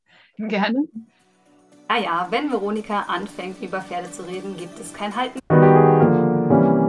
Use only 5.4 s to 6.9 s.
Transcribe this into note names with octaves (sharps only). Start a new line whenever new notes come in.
D#3 G3 B3 F#4
G4
G#4
D3 F3 A#3
C3 E3 G3 A#3 C#4